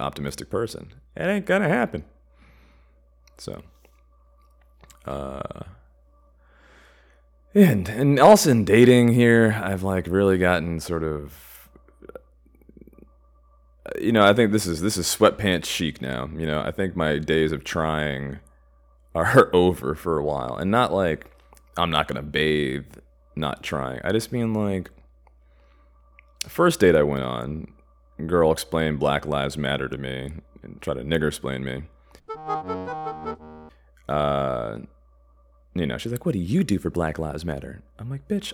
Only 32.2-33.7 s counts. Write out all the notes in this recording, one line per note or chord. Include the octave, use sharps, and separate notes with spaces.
A4
D#3
G#4
F#2
A4
D#3 B4
A4
D#2
A4
D#2